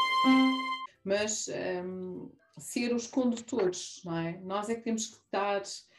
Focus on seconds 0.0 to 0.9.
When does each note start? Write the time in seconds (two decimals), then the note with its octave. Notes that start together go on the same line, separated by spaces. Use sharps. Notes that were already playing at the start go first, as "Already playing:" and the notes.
Already playing: C6
0.24 C4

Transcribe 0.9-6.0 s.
Mas um, ser os condutores, não é? Nós é que temos que estar